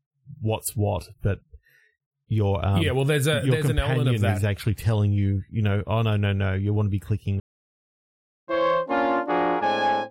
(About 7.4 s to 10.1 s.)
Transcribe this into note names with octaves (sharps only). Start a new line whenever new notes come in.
E3 C5 C#5
A#3 C#4 D4 F4
F3 D4 F4 F#4 G#4 A#4
A2 G#3 C4 D4 G#5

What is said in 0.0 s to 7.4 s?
what's what, but your um, yeah, well, there's a your there's an element of that. is actually telling you, you know, oh no no no, you want to be clicking